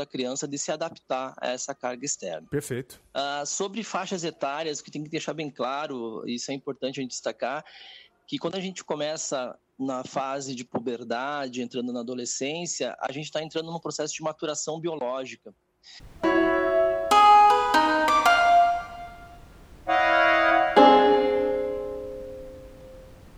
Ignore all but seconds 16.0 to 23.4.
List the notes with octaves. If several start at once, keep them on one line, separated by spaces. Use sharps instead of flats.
E4 F#4 C#5 E5
G#4
B4
D#4
D6
F5
E4 C#5 D#5 F5 F#5
C4 D4 G#4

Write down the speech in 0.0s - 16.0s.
criança de se adaptar a essa carga externa. Perfeito. Uh, sobre faixas etárias, o que tem que deixar bem claro, isso é importante a gente destacar, que quando a gente começa na fase de puberdade, entrando na adolescência, a gente está entrando num processo de maturação biológica.